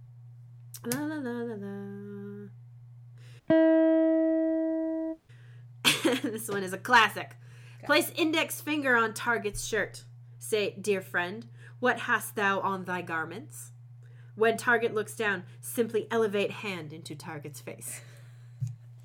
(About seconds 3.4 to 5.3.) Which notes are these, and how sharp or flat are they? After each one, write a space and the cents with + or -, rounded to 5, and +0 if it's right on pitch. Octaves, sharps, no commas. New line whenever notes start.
E4 -40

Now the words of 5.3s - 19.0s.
this one is a classic. Place index finger on target's shirt. Say, dear friend, what hast thou on thy garments? When target looks down, simply elevate hand into target's face.